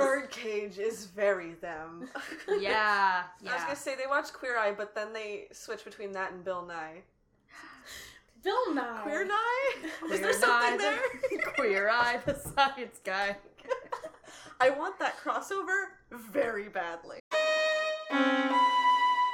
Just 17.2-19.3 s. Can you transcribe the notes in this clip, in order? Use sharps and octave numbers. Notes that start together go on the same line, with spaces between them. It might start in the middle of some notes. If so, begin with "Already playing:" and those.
D#5
C4 C#4
B5